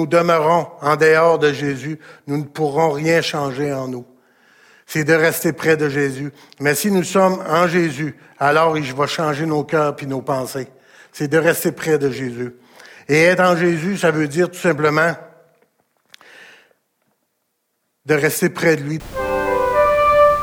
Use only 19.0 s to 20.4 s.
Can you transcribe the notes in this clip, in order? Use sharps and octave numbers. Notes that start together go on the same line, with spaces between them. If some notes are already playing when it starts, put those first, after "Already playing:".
G3 D4 G4 C5
B4
D5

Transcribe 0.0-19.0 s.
demeurons en dehors de Jésus, nous ne pourrons rien changer en nous. C'est de rester près de Jésus. Mais si nous sommes en Jésus, alors il va changer nos cœurs puis nos pensées. C'est de rester près de Jésus. Et être en Jésus, ça veut dire tout simplement de rester près de lui,